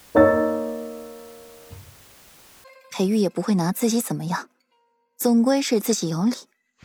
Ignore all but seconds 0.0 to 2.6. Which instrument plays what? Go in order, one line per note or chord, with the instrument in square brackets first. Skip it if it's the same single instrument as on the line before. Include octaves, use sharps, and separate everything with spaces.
[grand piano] A#3 D#4 C#5 E6 A6